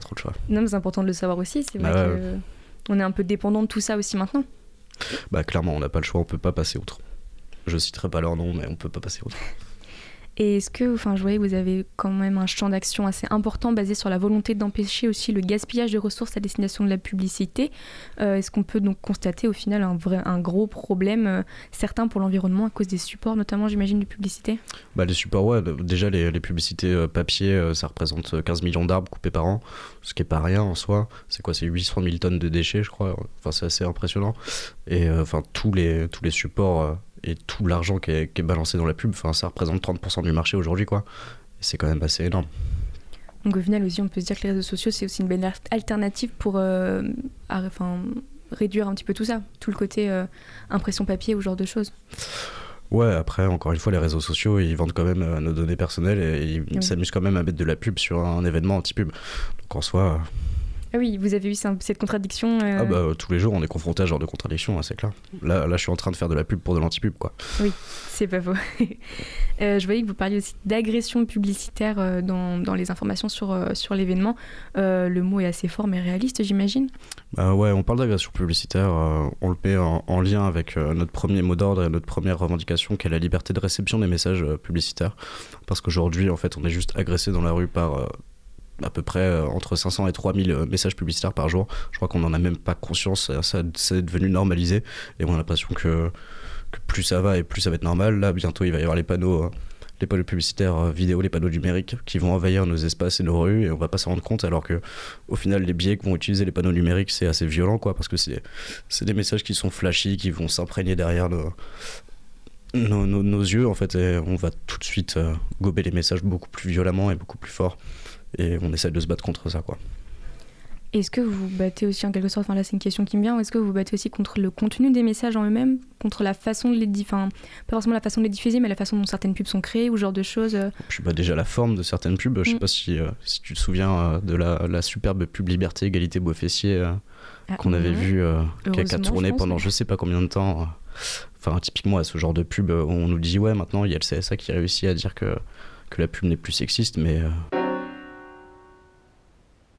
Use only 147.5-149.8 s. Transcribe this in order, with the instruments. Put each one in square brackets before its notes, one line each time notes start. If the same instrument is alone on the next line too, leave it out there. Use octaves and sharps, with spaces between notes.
[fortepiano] F#3 C4 D4 F#4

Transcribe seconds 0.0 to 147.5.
trop le choix. Non, mais c'est important de le savoir aussi. C'est vrai Bah ouais, que on est un peu dépendant de tout ça aussi maintenant. Bah, clairement, on n'a pas le choix, on peut pas passer outre. Je citerai pas leur nom, mais on peut pas passer outre. Et est-ce que, enfin, je voyais vous avez quand même un champ d'action assez important basé sur la volonté d'empêcher aussi le gaspillage de ressources à destination de la publicité. Euh, est-ce qu'on peut donc constater au final un, vrai, un gros problème, euh, certain pour l'environnement, à cause des supports, notamment, j'imagine, de publicité? Bah, Les supports, ouais, déjà les, les publicités euh, papier, ça représente 15 millions d'arbres coupés par an, ce qui est pas rien en soi. C'est quoi C'est 800 000 tonnes de déchets, je crois. Enfin, c'est assez impressionnant. Et enfin, tous les, tous les supports et tout l'argent qui est, balancé dans la pub, enfin, ça représente 30% du marché aujourd'hui, quoi. c'est quand même assez énorme. Donc au final aussi, on peut se dire que les réseaux sociaux, c'est aussi une belle alternative pour euh, enfin, réduire un petit peu tout ça, tout le côté euh, impression papier ou genre de choses. Ouais, après, encore une fois, les réseaux sociaux, ils vendent quand même euh, nos données personnelles et ils s'amusent quand même à mettre de la pub sur un événement anti-pub. Donc en soi, ah oui, vous avez eu cette contradiction euh, Ah bah tous les jours on est confronté à ce genre de contradiction, hein, c'est clair. Là, là je suis en train de faire de la pub pour de l'anti-pub quoi. Oui, c'est pas faux. Euh, je voyais que vous parliez aussi d'agression publicitaire euh, dans, dans, les informations sur, sur l'événement. le mot est assez fort mais réaliste j'imagine bah ouais, on parle d'agression publicitaire, on le met en, en lien avec notre premier mot d'ordre et notre première revendication qui est la liberté de réception des messages publicitaires. Parce qu'aujourd'hui en fait on est juste agressé dans la rue par à peu près euh, entre 500 et 3000 euh, messages publicitaires par jour. Je crois qu'on n'en a même pas conscience, ça, c'est devenu normalisé et on a l'impression que, plus ça va et plus ça va être normal. Là, bientôt, il va y avoir les panneaux, euh, les panneaux publicitaires vidéo, les panneaux numériques qui vont envahir nos espaces et nos rues et on va pas s'en rendre compte alors que au final, les biais que vont utiliser les panneaux numériques, c'est assez violent quoi parce que c'est, des messages qui sont flashy, qui vont s'imprégner derrière nos, nos, yeux en fait et on va tout de suite gober les messages beaucoup plus violemment et beaucoup plus fort et on essaie de se battre contre ça quoi. Est-ce que vous battez aussi en quelque sorte, enfin là c'est une question qui me vient, est-ce que vous battez aussi contre le contenu des messages en eux-mêmes, contre la façon de les diffuser, enfin pas forcément la façon de les diffuser, mais la façon dont certaines pubs sont créées ou ce genre de choses euh? Je bats déjà la forme de certaines pubs, je sais mm. pas si, euh, si tu te souviens euh, de la, la, superbe pub Liberté, Égalité, Beau Fessier ah, qu'on avait vu, qui a, tourné pendant je sais pas combien de temps. Enfin typiquement à ce genre de pub, on nous dit ouais maintenant il y a le CSA qui réussit à dire que que la pub n'est plus sexiste, mais, euh,